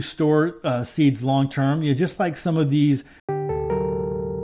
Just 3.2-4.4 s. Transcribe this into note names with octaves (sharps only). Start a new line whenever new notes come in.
D3 G4
D2 A4
F#3 A#4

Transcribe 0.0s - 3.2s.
store uh, seeds long term, you know, just like some of these